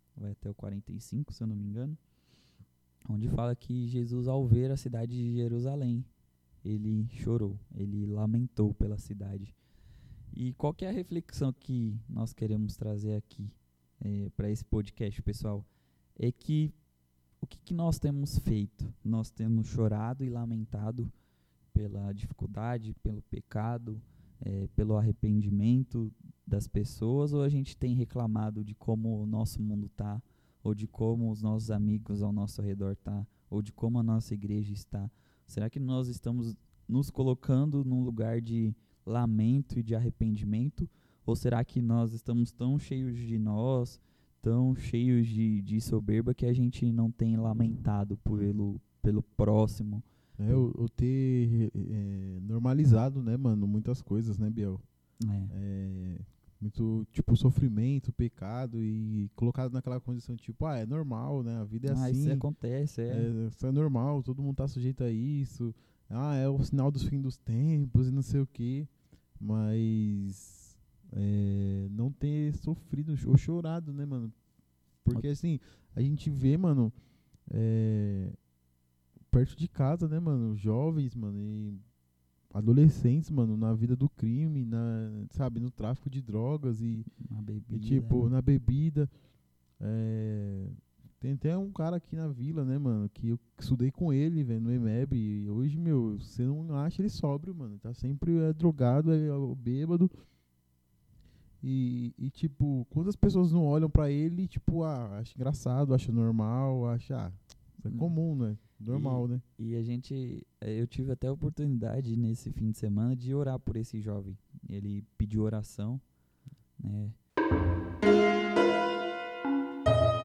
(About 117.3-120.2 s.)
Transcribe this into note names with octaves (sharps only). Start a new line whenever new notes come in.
D#4 E4 C5
B1 F2
G#3 F4
F4 B4
C#4
F2 A#2 D#5